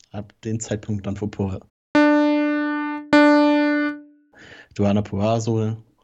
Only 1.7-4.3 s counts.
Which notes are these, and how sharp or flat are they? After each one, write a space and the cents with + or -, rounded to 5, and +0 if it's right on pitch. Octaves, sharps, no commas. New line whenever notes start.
D4 +15
D4 +5